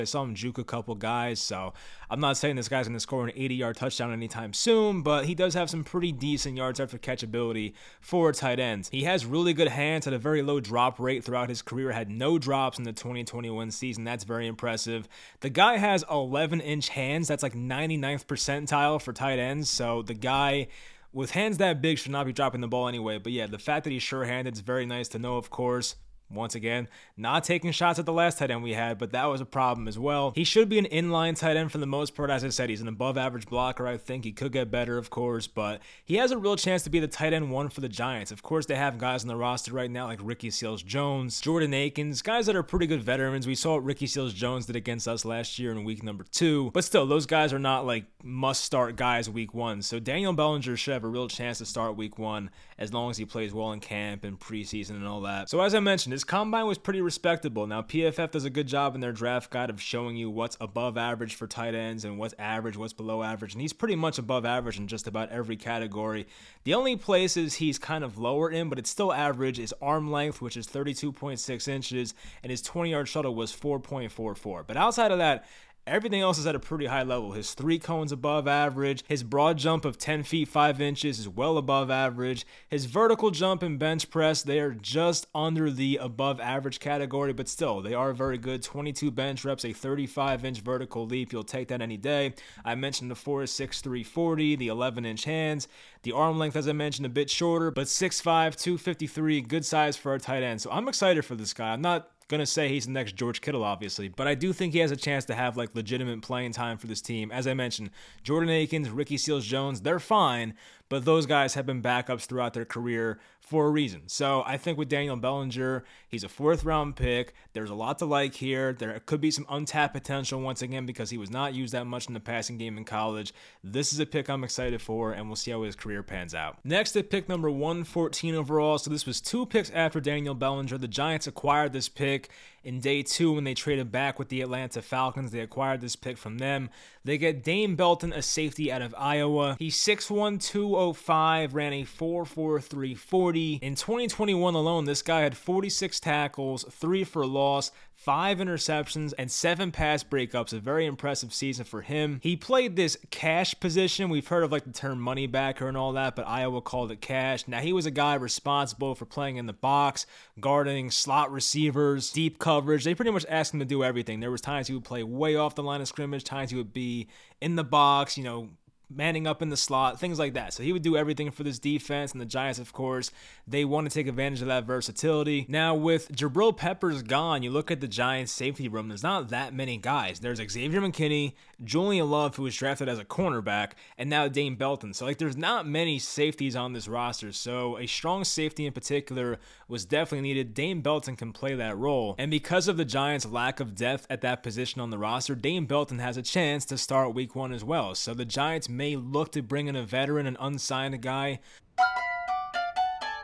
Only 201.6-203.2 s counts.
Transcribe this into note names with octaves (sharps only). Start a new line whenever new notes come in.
F#5 B5 E6 F6
F5 B5
F#5 D6
D5 F5
F#5 A5
A4 D5 G#5 A5